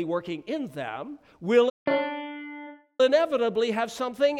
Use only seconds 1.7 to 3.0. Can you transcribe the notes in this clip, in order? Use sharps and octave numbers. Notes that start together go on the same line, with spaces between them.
C#4 D4